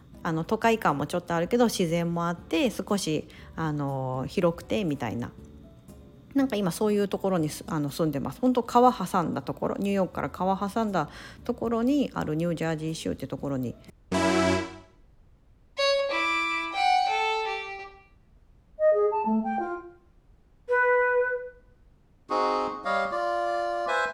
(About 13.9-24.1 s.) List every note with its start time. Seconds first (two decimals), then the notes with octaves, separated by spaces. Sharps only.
14.12 F#2 E4
15.78 C#5
16.10 E4 D6
16.73 F#5 G5
17.09 A4
17.48 G4
18.78 D#5
18.93 G#4
19.11 A5
19.25 A3
19.43 G5
19.59 F4
20.69 B4
22.30 C4 D#4 F#4 G#4
22.85 G3 C#5 D#5 F5
23.12 F4 D5
23.88 B4 C5 E5 G#5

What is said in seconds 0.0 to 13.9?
あの都会感もちょっとあるけど自然もあって少しあの広くてみたいななんか今そういうところにあの住んでます本当川挟んだところニューヨークから川挟んだところにあるニュージャージー州ってところに